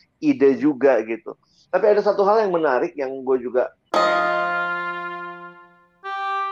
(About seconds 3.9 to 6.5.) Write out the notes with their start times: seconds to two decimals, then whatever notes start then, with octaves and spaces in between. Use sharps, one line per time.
3.94 F3 F4 D#5
6.04 G4